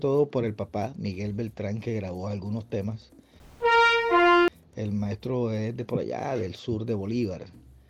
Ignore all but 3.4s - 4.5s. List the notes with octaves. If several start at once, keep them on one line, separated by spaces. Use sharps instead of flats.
A#4
F4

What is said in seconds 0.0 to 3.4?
todo por el papá, Miguel Beltrán, que grabó algunos temas.